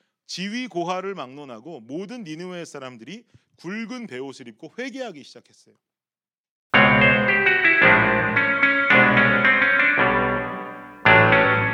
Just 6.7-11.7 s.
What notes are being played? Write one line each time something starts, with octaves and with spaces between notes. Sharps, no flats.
C#2 B2 G#3 C4 C#5
C5
G4
F#4
E4
A#1 A2 F3 G#3 C4 D4
C#4
C#4
C2 B2 G#3 D4
C#4
C4
C#4
D4
B1 B2 G3
A1 A2 F#3 D4
C#4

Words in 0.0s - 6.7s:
지위 고하를 막론하고 모든 니느웨 사람들이 굵은 베옷을 입고 회개하기 시작했어요.